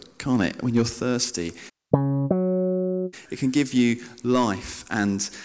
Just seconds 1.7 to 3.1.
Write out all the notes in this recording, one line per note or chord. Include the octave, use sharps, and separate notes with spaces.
C#3
F#3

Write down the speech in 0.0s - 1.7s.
can't it? When you're thirsty,